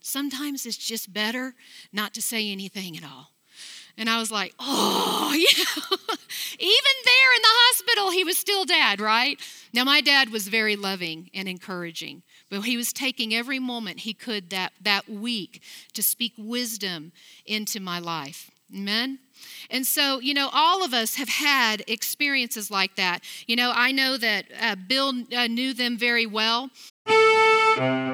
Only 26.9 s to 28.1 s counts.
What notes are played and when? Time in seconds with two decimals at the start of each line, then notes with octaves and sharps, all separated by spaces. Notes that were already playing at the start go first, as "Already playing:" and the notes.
27.09 A4
27.80 C3